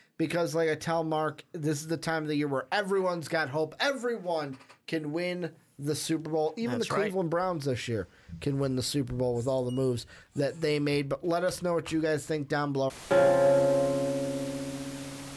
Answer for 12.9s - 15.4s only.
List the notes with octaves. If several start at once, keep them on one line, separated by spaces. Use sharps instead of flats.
C#3 F3 C4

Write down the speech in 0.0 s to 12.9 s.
because, like I tell Mark, this is the time of the year where everyone's got hope. Everyone can win the Super Bowl. Even That's the right. Cleveland Browns this year can win the Super Bowl with all the moves that they made. But let us know what you guys think down below.